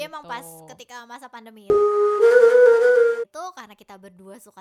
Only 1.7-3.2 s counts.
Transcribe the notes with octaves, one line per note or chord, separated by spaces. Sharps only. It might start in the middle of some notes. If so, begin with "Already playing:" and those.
Already playing: G#4
A#4
B4
A#4
B4
A#4
B4
A#4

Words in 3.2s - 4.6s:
itu karena kita berdua suka